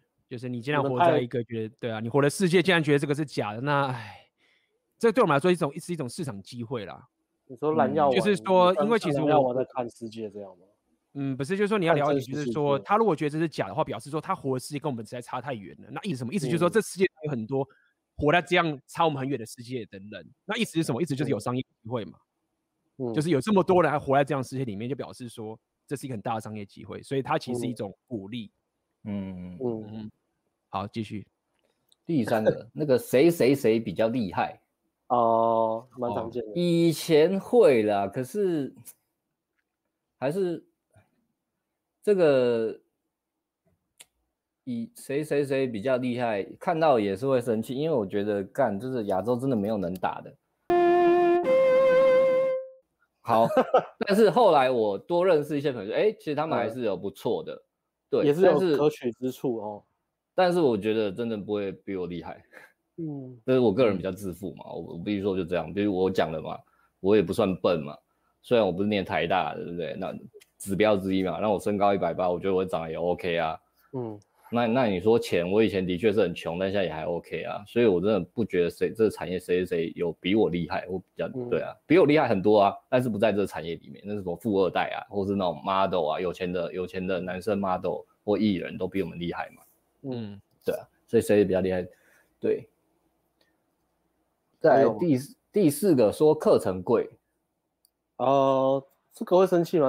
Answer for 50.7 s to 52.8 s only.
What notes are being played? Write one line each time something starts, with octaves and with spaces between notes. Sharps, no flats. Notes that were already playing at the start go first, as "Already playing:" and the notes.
Already playing: F4
C5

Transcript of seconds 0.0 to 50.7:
就是你竟然活在一个觉得对啊，你活的世界竟然觉得这个是假的，那唉，这对我们来说一种是一种市场机会啦。你说蓝药丸，就是说，因为其实我我在看世界这样吗？嗯，不是，就是说你要了解，就是说他如果觉得这是假的话，表示说他活的世界跟我们实在差太远了。那意思什么？意思就是说这世界有很多活在这样差我们很远的世界的人。那意思是什么？意思就是有商业机会嘛。嗯，就是有这么多人还活在这样世界里面，就表示说这是一个很大的商业机会，所以它其实是一种鼓励。嗯嗯嗯。好，继续。第三个，那个谁谁谁比较厉害哦，蛮常见的。以前会啦，可是还是这个以谁谁谁比较厉害，看到也是会生气，因为我觉得干就是亚洲真的没有能打的。